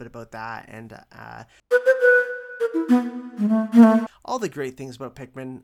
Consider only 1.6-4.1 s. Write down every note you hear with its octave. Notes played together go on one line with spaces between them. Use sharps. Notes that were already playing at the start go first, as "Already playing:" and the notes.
B4
C5
B4
A#4
E4
B3
G#3
A3
A#3
A3